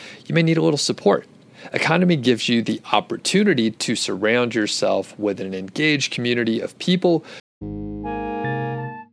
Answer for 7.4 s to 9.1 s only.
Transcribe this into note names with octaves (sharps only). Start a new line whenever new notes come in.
G#1 G#2
A#3 G#5
C3 A6
A5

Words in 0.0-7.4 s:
you may need a little support. EconoMe gives you the opportunity to surround yourself with an engaged community of people